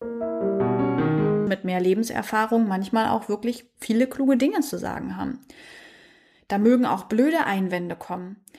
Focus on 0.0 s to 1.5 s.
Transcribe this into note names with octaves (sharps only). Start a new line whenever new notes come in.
A#3
E4
G3
B2
C#4
D#3
G#3